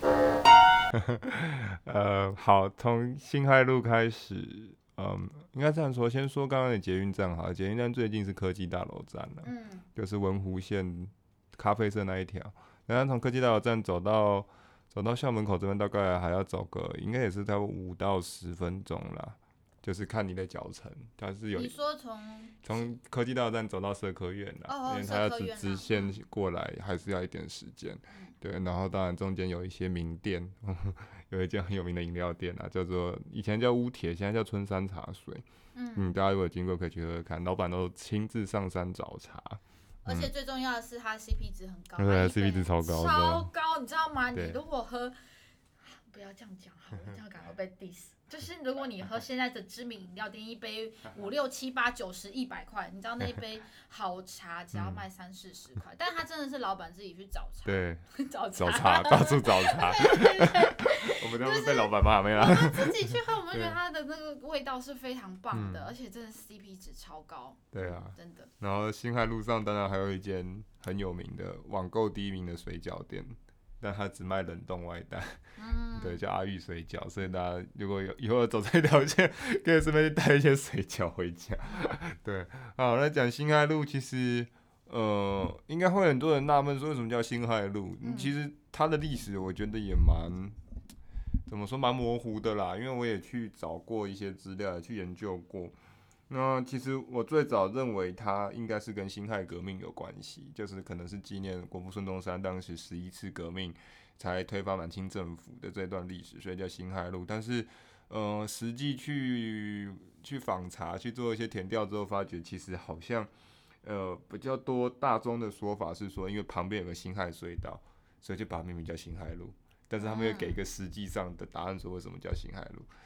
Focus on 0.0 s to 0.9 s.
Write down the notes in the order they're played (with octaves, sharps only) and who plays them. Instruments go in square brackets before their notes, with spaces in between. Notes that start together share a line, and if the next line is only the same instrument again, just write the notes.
[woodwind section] D2 G#2
[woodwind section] F5 F#5 [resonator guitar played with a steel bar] A#5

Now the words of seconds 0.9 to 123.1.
呃，好，从辛亥路开始，嗯，应该这样说，先说刚刚的捷运站好了，捷运站最近是科技大楼站了，嗯，就是文湖线咖啡色那一条，然后从科技大楼站走到。走到校门口这边大概还要走个，应该也是在五到十分钟啦，就是看你的脚程。它是有你说从从科技大站走到社科院啦，哦哦因为它要直直线过来，还是要一点时间。嗯、对，然后当然中间有一些名店，呵 呵有一间很有名的饮料店啊，叫做以前叫乌铁，现在叫春山茶水。嗯，嗯，大家如果经过可以去喝喝看，老板都亲自上山找茶。而且最重要的是，它 CP 值很高，对，CP 值超高，超高，你知道吗？你如果喝，不要这样讲，好， 这样感觉被 diss。就是如果你喝现在的知名饮料店，一杯 五六七八九十一百块，你知道那一杯好茶只要卖三四十块， 但是他真的是老板自己去找茶，对，找找茶，到处找茶。我们都是被老板骂没了？我们自己去喝，我们觉得它的那个味道是非常棒的，而且真的 CP 值超高。对啊，真的。然后辛亥路上当然还有一间很有名的网购第一名的水饺店。但他只卖冷冻外带，嗯、 对，叫阿玉水饺，所以大家如果有以后走这条线，可以顺便带一些水饺回家。对，好，那讲辛亥路，其实呃，应该会很多人纳闷说，为什么叫辛亥路？嗯、其实它的历史我觉得也蛮怎么说，蛮模糊的啦，因为我也去找过一些资料，也去研究过。那其实我最早认为它应该是跟辛亥革命有关系，就是可能是纪念国父孙中山当时十一次革命才推翻满清政府的这段历史，所以叫辛亥路。但是，呃，实际去去访查去做一些填调之后，发觉其实好像呃比较多大众的说法是说，因为旁边有个辛亥隧道，所以就把它命名叫辛亥路。但是他们又给一个实际上的答案，说为什么叫辛亥路？